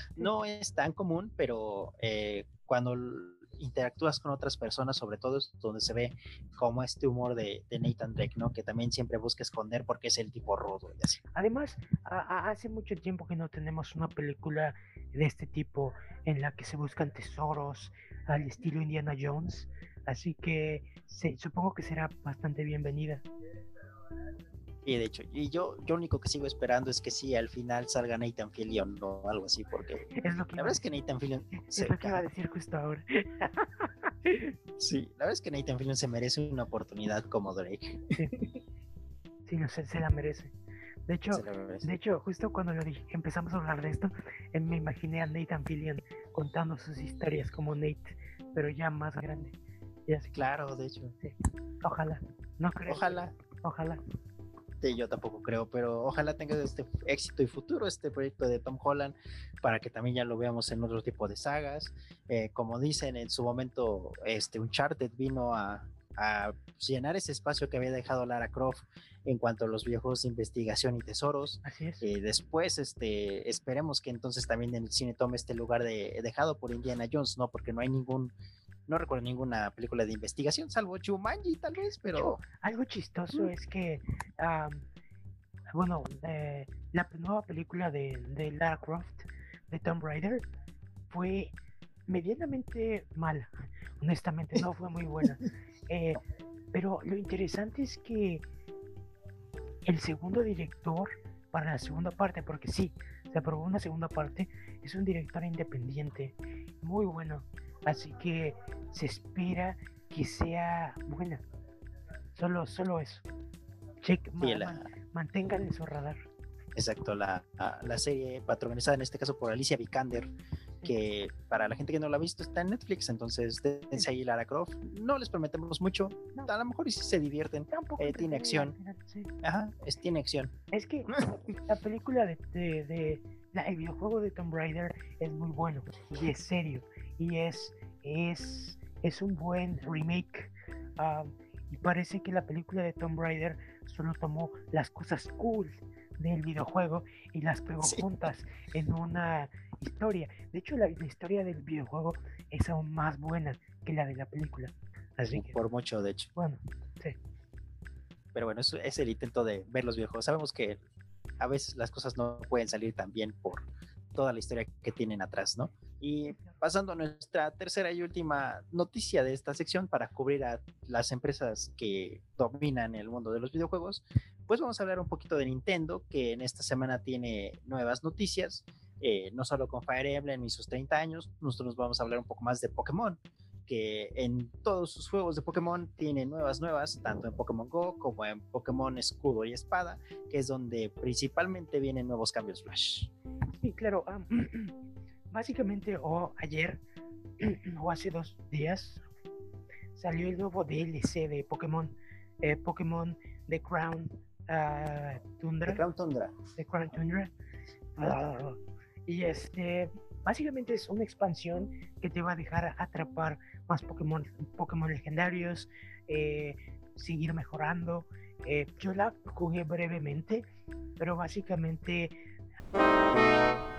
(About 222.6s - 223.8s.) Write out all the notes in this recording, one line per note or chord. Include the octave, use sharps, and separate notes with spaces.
A2 G3 C4 D#4
B2 A3 D#4